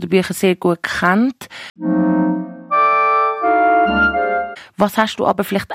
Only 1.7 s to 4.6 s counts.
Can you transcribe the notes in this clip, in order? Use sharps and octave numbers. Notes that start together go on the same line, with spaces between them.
F3 F#3 A3 A#3 C4 D#4
A4 D5 E5 G5 D6
D#4 E4 F#4 A4 F5
C#2 G3 G#3 A#3 D4 F6
G4 G#4 C5 D5 F5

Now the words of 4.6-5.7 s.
Was hast du aber vielleicht